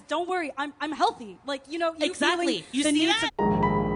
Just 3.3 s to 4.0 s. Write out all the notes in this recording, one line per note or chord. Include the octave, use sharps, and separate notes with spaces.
A#1 G#2 D#3 G#3 A#5
B5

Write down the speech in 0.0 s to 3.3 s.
Don't worry, I'm I'm healthy. Like you know, you exactly. You the need that?